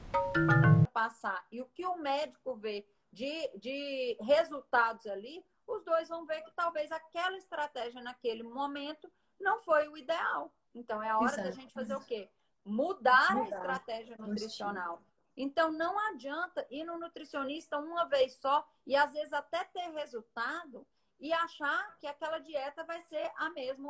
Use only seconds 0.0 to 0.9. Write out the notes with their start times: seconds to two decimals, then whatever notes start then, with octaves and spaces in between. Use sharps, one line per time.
0.14 C#5 A#5 D#6
0.35 D#3 E4 F6 A6
0.49 B2 D3 G#5 F6 A6
0.63 A2 D#3 F3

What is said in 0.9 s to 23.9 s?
passar e o que o médico vê de, de resultados ali, os dois vão ver que talvez aquela estratégia naquele momento não foi o ideal. Então é a hora Exato. da gente fazer o quê? Mudar, Mudar a estratégia nutricional. Então não adianta ir no nutricionista uma vez só e às vezes até ter resultado e achar que aquela dieta vai ser a mesma